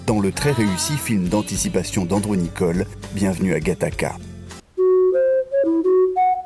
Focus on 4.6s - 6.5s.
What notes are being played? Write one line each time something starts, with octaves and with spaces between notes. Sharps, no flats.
F#4
C5
C#5
E4
F#4
F#5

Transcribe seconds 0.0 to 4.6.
dans le très réussi film d'anticipation d'Andrew Nicole, Bienvenue à Gattaca.